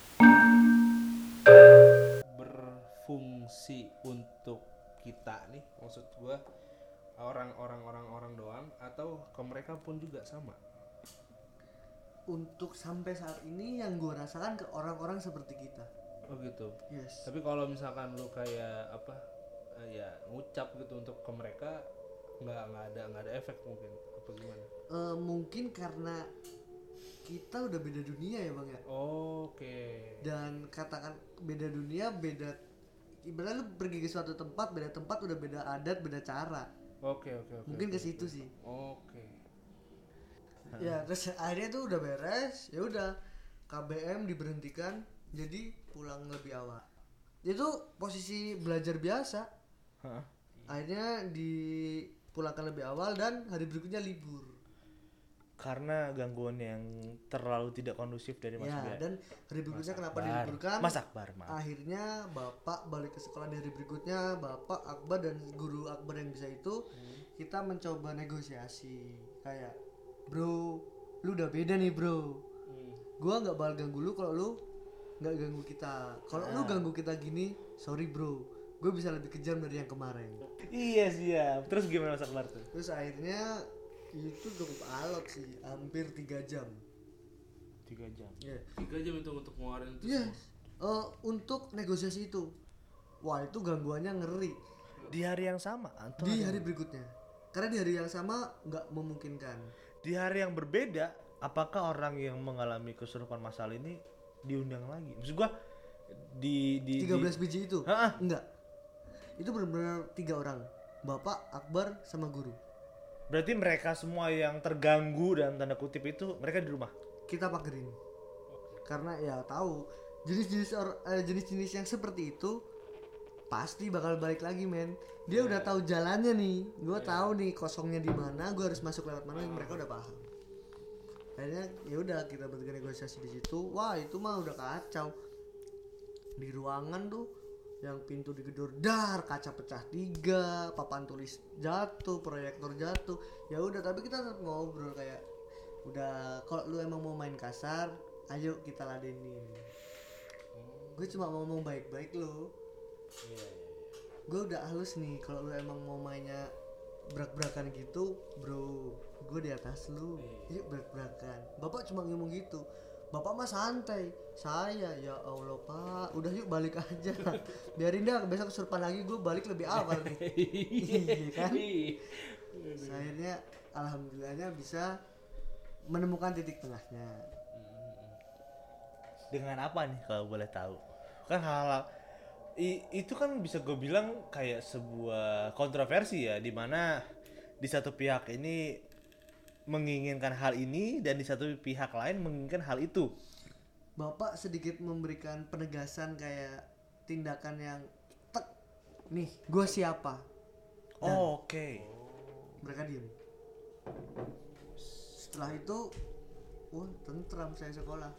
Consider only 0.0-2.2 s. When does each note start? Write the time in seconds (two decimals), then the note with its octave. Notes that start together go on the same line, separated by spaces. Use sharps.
0.20 A#3 D4 G6
1.46 B2 G#4 C5 D5 G6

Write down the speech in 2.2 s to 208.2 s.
berfungsi untuk kita nih, maksud gue orang-orang orang-orang doang atau ke mereka pun juga sama untuk sampai saat ini yang gue rasakan ke orang-orang seperti kita oh gitu. Yes. Tapi kalau misalkan lu kayak apa eh, ya ngucap gitu untuk ke mereka nggak nggak ada nggak ada efek mungkin apa gimana? Eh, mungkin karena kita udah beda dunia ya bang ya? Oke. Dan katakan beda dunia beda ibaratnya lu pergi ke suatu tempat beda tempat udah beda adat beda cara. Oke oke oke mungkin ke situ sih. Oke. Ya terus akhirnya tuh udah beres ya udah. KBM diberhentikan jadi pulang lebih awal itu posisi belajar biasa Hah? akhirnya dipulangkan lebih awal dan hari berikutnya libur karena gangguan yang terlalu tidak kondusif dari Mas ya Bia. dan hari berikutnya kenapa Akbar. diliburkan Mas Akbar, maaf. akhirnya bapak balik ke sekolah di hari berikutnya bapak Akbar dan guru Akbar yang bisa itu kita mencoba negosiasi kayak bro lu udah beda nih bro gua nggak bakal ganggu lu kalau lu nggak ganggu kita kalau lu ganggu kita gini sorry bro gue bisa lebih kejam dari yang kemarin Iya siap. Terus gimana Mas Akbar tuh? terus akhirnya itu cukup alot sih hampir tiga jam Tiga jam. ya tiga jam itu untuk ngeluarin itu Iya. Eh, untuk negosiasi itu. Wah, itu gangguannya ngeri Di hari yang sama atau di hari berikutnya. Karena di hari yang sama nggak memungkinkan. di hari yang berbeda, apakah orang yang mengalami kesurupan masal ini diundang lagi? Maksud gua di di, di 13 biji itu? Ha-ha. Enggak. Itu benar-benar tiga orang. Bapak, Akbar, sama guru. berarti mereka semua yang terganggu dan tanda kutip itu mereka di rumah. Kita pagerin. Karena ya tahu jenis-jenis eh, jenis-jenis yang seperti itu pasti bakal balik lagi men dia udah tahu jalannya nih gue tahu nih kosongnya di mana gue harus masuk lewat mana mereka udah paham akhirnya ya udah kita bertiga negosiasi di situ. Wah itu mah udah kacau. Di ruangan tuh yang pintu digedor dar kaca pecah tiga papan tulis jatuh proyektor jatuh. Ya udah tapi kita tetap ngobrol kayak udah kalau lu emang mau main kasar ayo kita ladenin. Gue cuma mau ngomong baik-baik lu. Gue udah halus nih kalau lu emang mau mainnya berak-berakan gitu bro. Gue di atas lu. Yuk berak-berakan. Bapak cuma ngomong gitu. Bapak mah santai. Saya ya allah pak. Udah yuk balik aja. Biarin dah besok kesurupan lagi gue balik lebih awal nih. Iya kan? akhirnya alhamdulillahnya bisa menemukan titik tengahnya. Dengan apa nih kalau boleh tahu? Kan hal i- itu kan bisa gue bilang kayak sebuah kontroversi ya di mana di satu pihak ini menginginkan hal ini dan di satu pihak lain menginginkan hal itu. Bapak sedikit memberikan penegasan kayak tindakan yang tek nih gue siapa Oh, Oke. mereka diem setelah itu wah tentram saya sekolah.